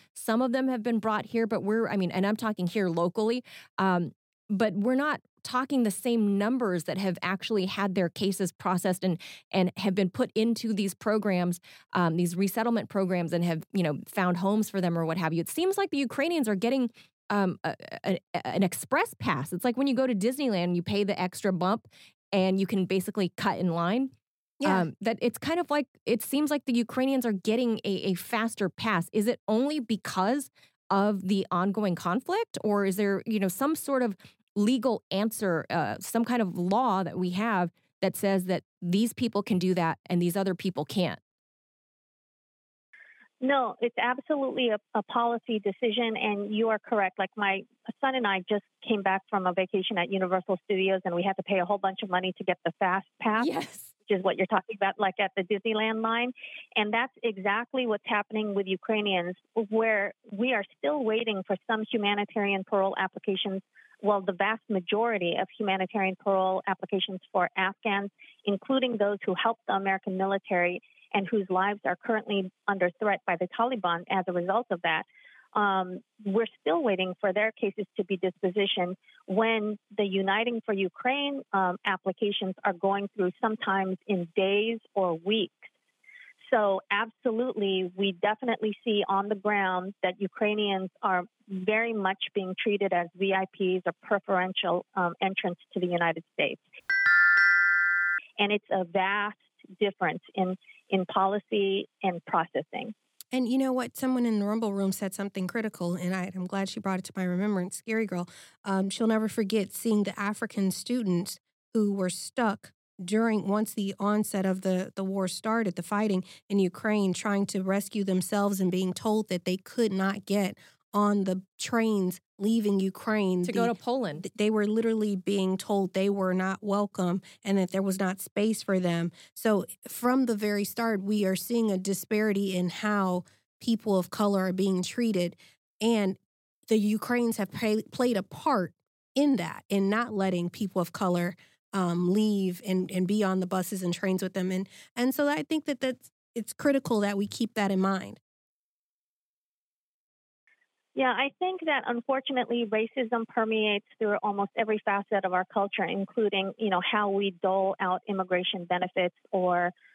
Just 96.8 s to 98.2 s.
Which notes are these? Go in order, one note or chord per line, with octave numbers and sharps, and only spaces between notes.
G6 B6
F6 A6
G6 B6